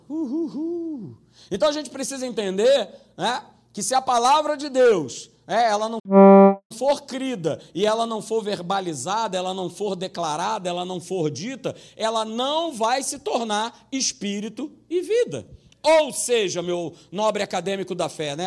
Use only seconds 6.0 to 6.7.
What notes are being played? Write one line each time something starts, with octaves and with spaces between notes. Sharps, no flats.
G3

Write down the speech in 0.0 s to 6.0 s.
Uhuhu. Então, a gente precisa entender né, que se a palavra de Deus é, ela não